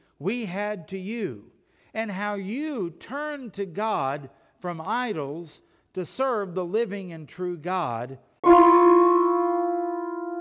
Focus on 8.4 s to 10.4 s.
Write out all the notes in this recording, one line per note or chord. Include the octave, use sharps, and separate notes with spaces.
E4 F4 C#6